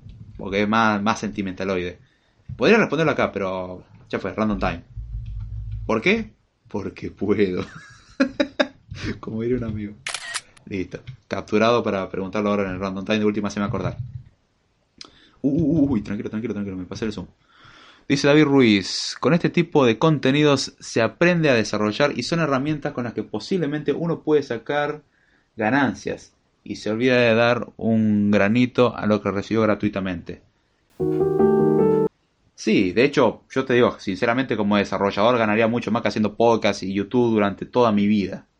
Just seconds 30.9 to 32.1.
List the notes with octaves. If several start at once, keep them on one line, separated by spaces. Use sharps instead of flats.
D#3 F#4
D#3 G4
A3 G4
D#3
G3 A4